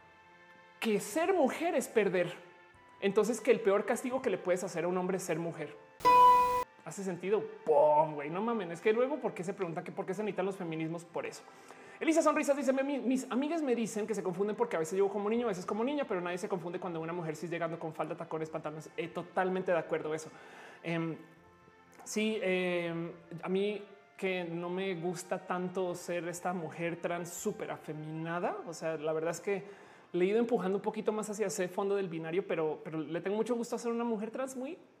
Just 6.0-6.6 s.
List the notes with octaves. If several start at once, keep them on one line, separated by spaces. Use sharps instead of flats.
F#2 B4